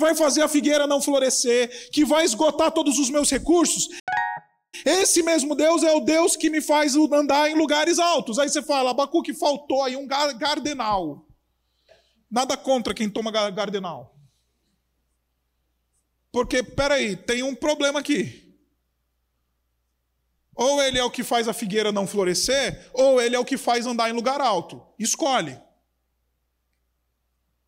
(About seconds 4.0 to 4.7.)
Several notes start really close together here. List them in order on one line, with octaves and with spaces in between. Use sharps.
F#5 G#5 A#5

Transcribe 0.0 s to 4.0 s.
vai fazer a figueira não florescer, que vai esgotar todos os meus recursos,